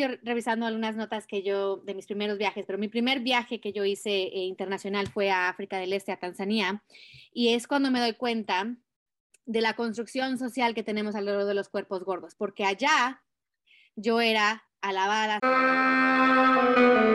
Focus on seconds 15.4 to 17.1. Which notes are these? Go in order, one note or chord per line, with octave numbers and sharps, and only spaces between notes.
C4
B3
B3
A3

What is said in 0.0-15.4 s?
yo revisando algunas notas que yo, de mis primeros viajes, pero mi primer viaje que yo hice eh, internacional fue a África del Este, a Tanzania, y es cuando me doy cuenta de la construcción social que tenemos alrededor de los cuerpos gordos, porque allá yo era alabada,